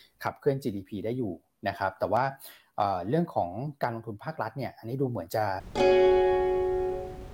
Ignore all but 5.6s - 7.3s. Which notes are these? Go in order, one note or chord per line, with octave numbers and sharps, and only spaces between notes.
C#4 F#4 G#4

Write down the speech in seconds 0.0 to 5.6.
ขับเคลื่อน GDP ได้อยู่ นะครับ แต่ว่าเรื่องของการลงทุนภาครัฐเนี่ยอันนี้ดูเหมือนจะ